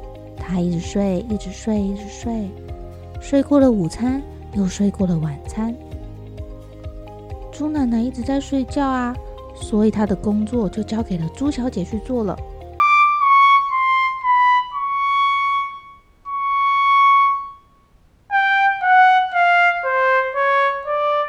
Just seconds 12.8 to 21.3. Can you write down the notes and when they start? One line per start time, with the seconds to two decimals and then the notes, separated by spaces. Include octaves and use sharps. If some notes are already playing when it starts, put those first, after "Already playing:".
Already playing: D6
13.21 C#6
13.72 C6
14.24 B5
14.74 C#6
16.28 C#6
18.32 G5
18.83 F#5
19.34 F5
19.85 C5
20.35 C#5
20.87 D5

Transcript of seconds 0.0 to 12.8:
他一直睡，一直睡，一直睡，睡过了午餐，又睡过了晚餐。猪奶奶一直在睡觉啊，所以她的工作就交给了猪小姐去做了。